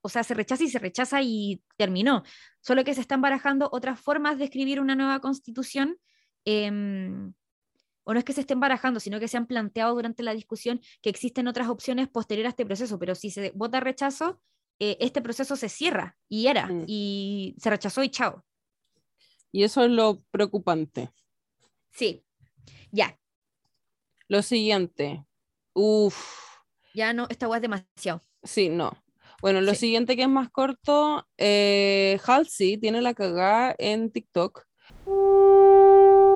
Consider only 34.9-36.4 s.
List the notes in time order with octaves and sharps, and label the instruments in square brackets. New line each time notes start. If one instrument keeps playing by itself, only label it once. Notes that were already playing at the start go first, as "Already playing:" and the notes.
[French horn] G4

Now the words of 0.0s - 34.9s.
O sea, se rechaza y se rechaza y terminó. Solo que se están barajando otras formas de escribir una nueva constitución. Em, o no es que se estén barajando, sino que se han planteado durante la discusión que existen otras opciones posteriores a este proceso. Pero si se vota rechazo, eh, este proceso se cierra y era. Mm. Y se rechazó y chao. Y eso es lo preocupante. Sí. Ya, lo siguiente. Uf. Ya no, esta weá es demasiado. Sí, no. Bueno, lo siguiente que es más corto, eh, Halsey tiene la cagada en TikTok